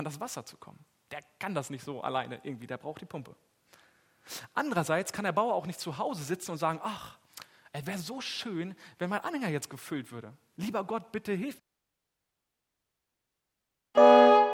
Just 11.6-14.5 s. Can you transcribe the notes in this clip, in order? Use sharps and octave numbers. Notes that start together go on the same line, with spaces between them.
B3 G#4 D5